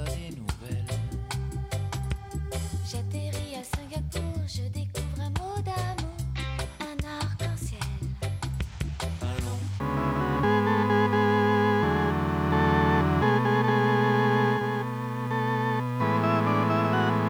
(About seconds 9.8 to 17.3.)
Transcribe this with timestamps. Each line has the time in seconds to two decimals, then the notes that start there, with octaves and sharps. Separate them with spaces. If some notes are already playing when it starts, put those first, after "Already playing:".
Already playing: D2 C#3 G#3 B3
9.97 E4
10.15 E4
10.20 F#4
10.43 G#2 G#3 B3 G#4
10.66 A3 A4
10.90 G#3 G#4
11.13 G#3 G#4
11.82 E2 D3 F#3 A3
12.52 A3 A4
13.21 B2 G#3 A3 G#4
13.45 G#3 G#4
13.64 A4
13.68 G#3 G#4
14.61 B2 A3
15.31 A3 A4
16.00 A2 E3 G#3 B3 B4
16.23 E4 E5
16.47 D4 D5
16.70 E4 E5
16.85 E5
16.93 F#4 F#5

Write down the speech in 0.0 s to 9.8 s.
des nouvelles. J'atterris à Singapour, je découvre un mot d'amour, un arc-en-ciel. Allons,